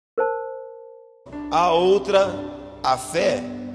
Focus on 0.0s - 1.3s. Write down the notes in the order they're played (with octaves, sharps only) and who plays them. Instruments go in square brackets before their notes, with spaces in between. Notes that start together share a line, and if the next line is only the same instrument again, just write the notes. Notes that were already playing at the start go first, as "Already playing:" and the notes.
[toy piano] A#4 C5 A5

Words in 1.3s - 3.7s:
a outra a fé,